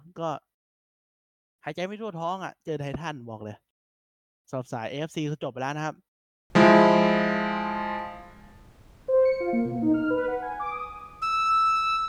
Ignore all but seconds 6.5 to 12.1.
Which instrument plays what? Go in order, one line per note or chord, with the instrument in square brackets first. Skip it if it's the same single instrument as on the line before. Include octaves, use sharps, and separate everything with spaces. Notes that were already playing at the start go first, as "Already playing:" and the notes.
[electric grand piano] F3 G#3 E4
[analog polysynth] C5
C#7
F4
A#3
B2
D#4
F6
B4
F#5
G#5
D6
D#6
[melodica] E6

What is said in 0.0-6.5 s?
ก็หายใจไม่ทั่วท้องอะ่ะ เจอไททันบอกเลย สำหรับสาย AFC คือจบไปแล้วนะครับ